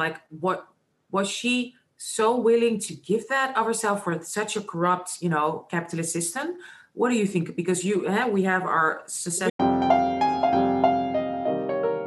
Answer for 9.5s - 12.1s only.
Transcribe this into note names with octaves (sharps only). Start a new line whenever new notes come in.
F2 C3 G3 G5
G5
F5
G#5
F5
F2 C3 G3 G5
F5
D#5
C3 D#3 G3 D#5
C#5
A#4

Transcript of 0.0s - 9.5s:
Like, what was she so willing to give that of herself for such a corrupt, you know, capitalist system? What do you think? Because you, eh, we have our success.